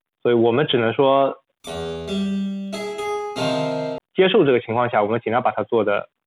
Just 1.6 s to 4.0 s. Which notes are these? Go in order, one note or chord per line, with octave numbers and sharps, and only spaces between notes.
E2 D6
G3
E4 G#4
G#4
C3 D#3 F3 C4